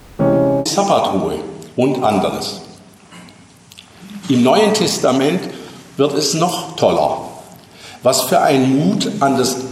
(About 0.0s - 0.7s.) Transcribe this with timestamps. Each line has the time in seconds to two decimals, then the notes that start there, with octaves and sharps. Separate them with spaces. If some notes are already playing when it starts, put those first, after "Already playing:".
0.19 C3 E3 G#3 C#4